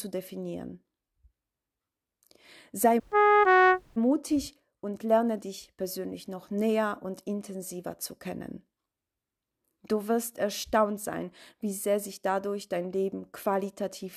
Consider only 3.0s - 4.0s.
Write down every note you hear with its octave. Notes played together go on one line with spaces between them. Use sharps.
G#4
F#4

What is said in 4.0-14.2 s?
mutig und lerne dich persönlich noch näher und intensiver zu kennen. Du wirst erstaunt sein, wie sehr sich dadurch dein Leben qualitativ